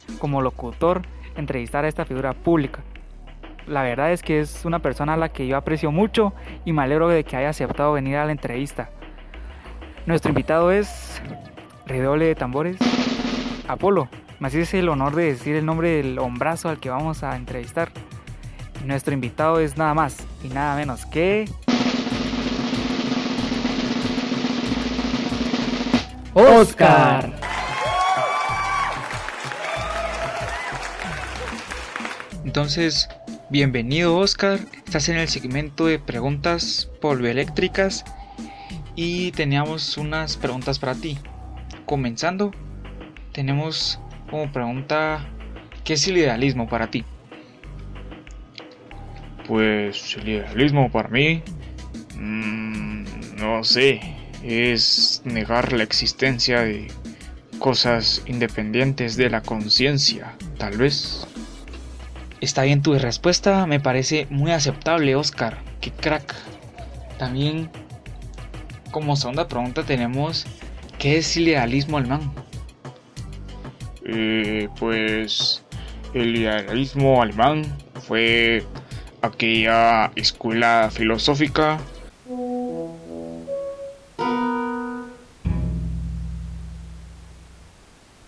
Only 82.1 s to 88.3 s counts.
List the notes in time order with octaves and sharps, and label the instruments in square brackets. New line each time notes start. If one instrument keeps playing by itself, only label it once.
[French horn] B3
E3
E2
C#5
[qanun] B3 A#4
[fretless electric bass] B1 F2 E3